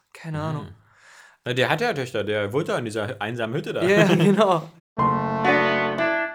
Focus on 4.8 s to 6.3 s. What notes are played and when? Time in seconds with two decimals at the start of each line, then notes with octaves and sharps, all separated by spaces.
4.98 F#1 A3 C6
5.44 B3 D4 F#4
5.98 D4 E4